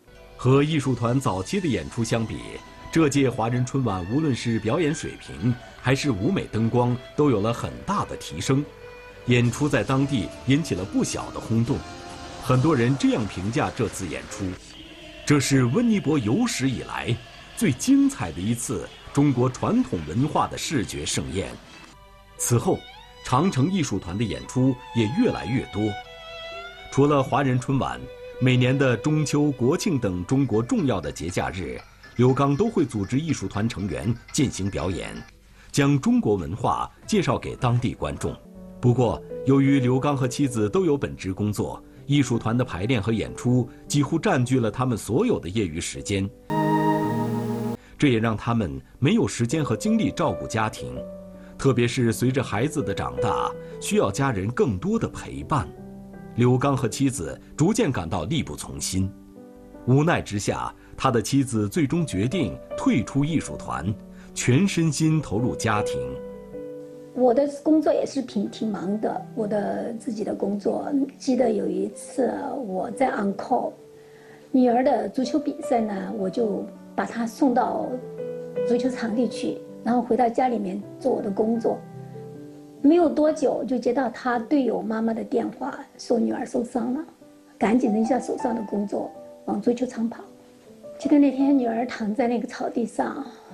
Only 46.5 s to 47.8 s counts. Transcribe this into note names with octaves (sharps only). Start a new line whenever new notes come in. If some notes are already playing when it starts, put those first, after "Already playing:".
Already playing: D#3 G#3 A#5
A#2 G#3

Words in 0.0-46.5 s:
和艺术团早期的演出相比，这届华人春晚无论是表演水平还是舞美灯光都有了很大的提升，演出在当地引起了不小的轰动。很多人这样评价这次演出：这是温尼伯有史以来最精彩的一次中国传统文化的视觉盛宴。此后，长城艺术团的演出也越来越多。除了华人春晚，每年的中秋、国庆等中国重要的节假日，刘刚都会组织艺术团成员进行表演，将中国文化介绍给当地观众。不过，由于刘刚和妻子都有本职工作，艺术团的排练和演出几乎占据了他们所有的业余时间，